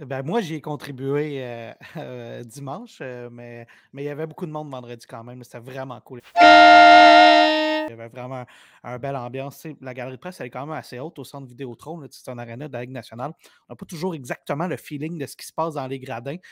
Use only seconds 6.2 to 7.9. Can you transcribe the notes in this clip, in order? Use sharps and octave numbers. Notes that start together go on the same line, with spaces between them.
D#4 F5 A5